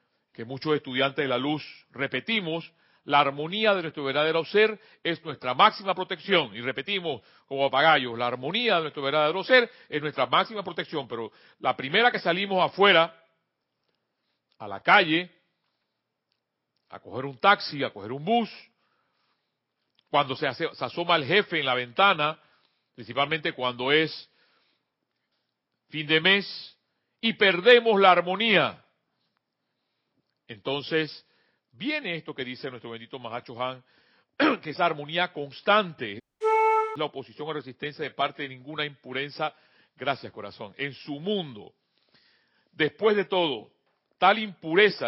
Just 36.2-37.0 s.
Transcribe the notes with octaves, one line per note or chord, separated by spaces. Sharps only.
A4